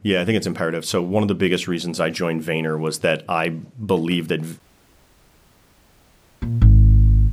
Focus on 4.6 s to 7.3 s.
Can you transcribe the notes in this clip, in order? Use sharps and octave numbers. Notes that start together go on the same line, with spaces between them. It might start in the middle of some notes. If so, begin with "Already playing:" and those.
A#2
G#1